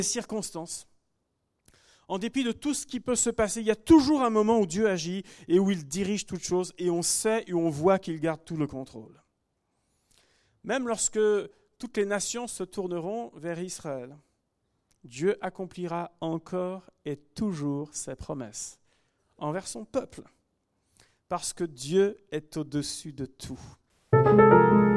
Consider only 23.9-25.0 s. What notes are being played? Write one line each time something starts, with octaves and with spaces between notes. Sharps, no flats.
C3 A4
G#4
G#3
A4
F3 A#4
G#3